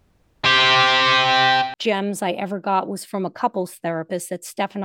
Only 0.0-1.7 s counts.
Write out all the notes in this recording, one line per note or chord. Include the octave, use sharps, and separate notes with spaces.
C4 G4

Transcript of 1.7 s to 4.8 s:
gems I ever got was from a couples therapist that Steph and